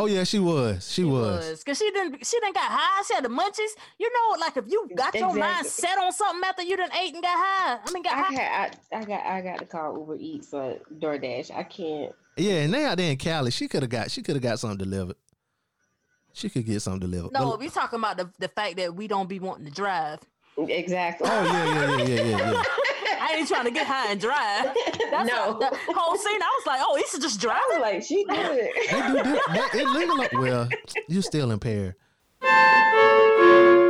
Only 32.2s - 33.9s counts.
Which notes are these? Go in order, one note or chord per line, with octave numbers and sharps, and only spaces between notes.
C5 A5
A4 C#5
F4 C#5